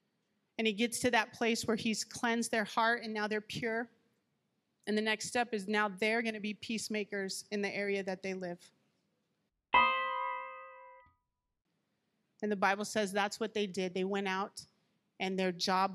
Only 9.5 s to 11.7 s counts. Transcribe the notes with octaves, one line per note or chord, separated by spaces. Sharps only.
C5 B5 D#6